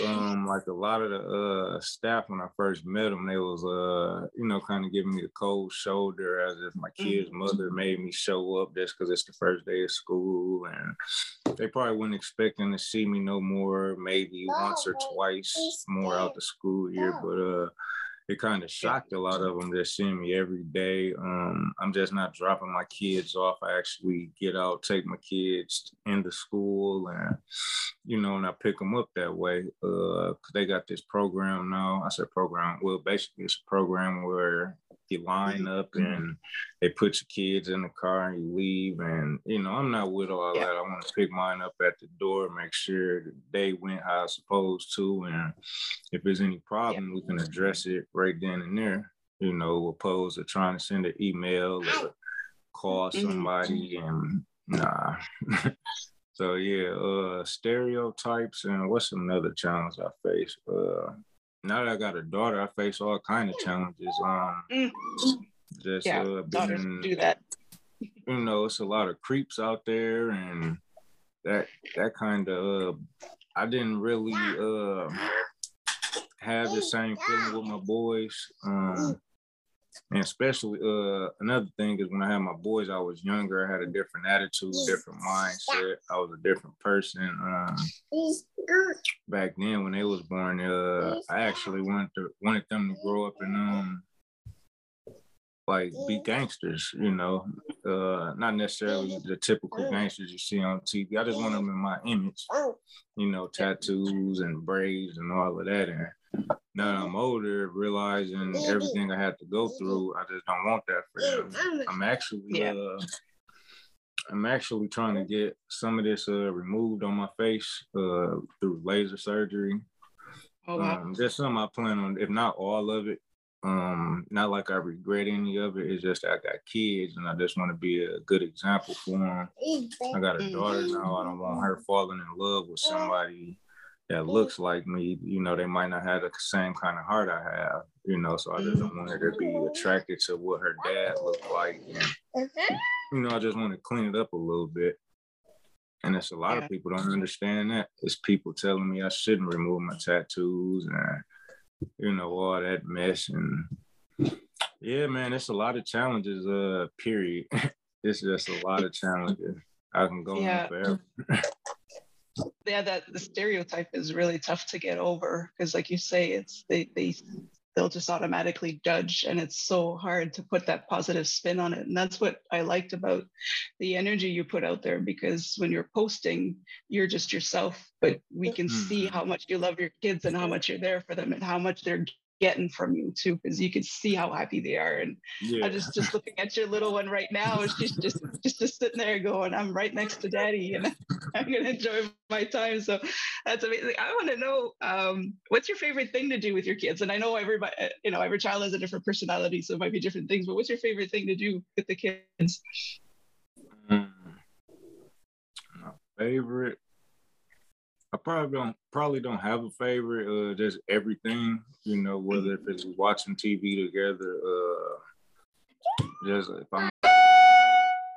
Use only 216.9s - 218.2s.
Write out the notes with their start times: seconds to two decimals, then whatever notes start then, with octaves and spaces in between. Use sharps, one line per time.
217.04 F#5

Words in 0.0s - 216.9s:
um, like a lot of the uh staff when I first met them, they was uh, you know, kind of giving me a cold shoulder as if my kid's mm-hmm. mother made me show up just because it's the first day of school, and they probably weren't expecting to see me no more, maybe once or twice more out the school year, but uh it kind of shocked a lot of them just seeing me every day. Um, I'm just not dropping my kids off. I actually get out, take my kids into school, and you know, and I pick them up that way. Uh, cause they got this program now. I said program. Well, basically, it's a program where you line up mm-hmm. and they put your kids in the car and you leave. And, you know, I'm not with all yeah. that. I want to pick mine up at the door, make sure they went how it's supposed to. And if there's any problem, yeah. we can address it right then and there, you know, opposed to trying to send an email or call mm-hmm. somebody and nah. so yeah, uh stereotypes and what's another challenge I face? Uh now that I got a daughter, I face all kind of challenges. Um, mm. just yeah, uh, daughters do that. You know, it's a lot of creeps out there, and that that kind of. Uh, I didn't really uh, have the same feeling with my boys. Um, and especially uh, another thing is when I had my boys, I was younger. I had a different attitude, different mindset. I was a different person. Um, back then, when they was born, uh, I actually wanted to wanted them to grow up and um, like be gangsters. You know, uh, not necessarily the typical gangsters you see on TV. I just want them in my image. You know, tattoos and braids and all of that. And now that I'm older, realizing everything I had to go through, I just don't want that for them. I'm actually yeah. uh, I'm actually trying to get some of this uh, removed on my face uh, through laser surgery. Oh, wow. um, there's some I plan on, if not all of it. Um, not like I regret any of it. It's just I got kids and I just want to be a good example for them. I got a daughter now. I don't want her falling in love with somebody that looks like me, you know, they might not have the same kind of heart I have, you know, so I just don't want her to be attracted to what her dad looked like. And, you know, I just want to clean it up a little bit. And it's a lot yeah. of people don't understand that. It's people telling me I shouldn't remove my tattoos and, you know, all that mess. And yeah, man, it's a lot of challenges, uh, period. it's just a lot of challenges. I can go yeah. on forever. yeah, that the stereotype is really tough to get over because, like you say, it's they they they'll just automatically judge, and it's so hard to put that positive spin on it. And that's what I liked about the energy you put out there because when you're posting, you're just yourself, but we can mm-hmm. see how much you love your kids and how much you're there for them and how much they're getting from you too, because you can see how happy they are. And yeah. I just just looking at your little one right now, she's just just just sitting there going, "I'm right next to daddy, and I'm gonna enjoy my time." So that's amazing. I want to know um, what's your favorite thing to do with your kids. And I know everybody, uh, you know, every child has a different personality, so it might be different things. But what's your favorite thing to do with the kids? Mm. My favorite I probably don't probably don't have a favorite. Uh, just everything, you know, whether if it's watching TV together, uh, just if I'm